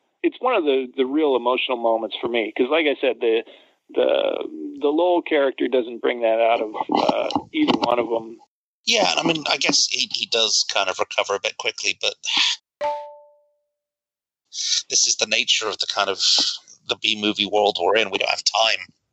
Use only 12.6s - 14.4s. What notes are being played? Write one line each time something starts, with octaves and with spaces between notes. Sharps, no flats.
D5 A5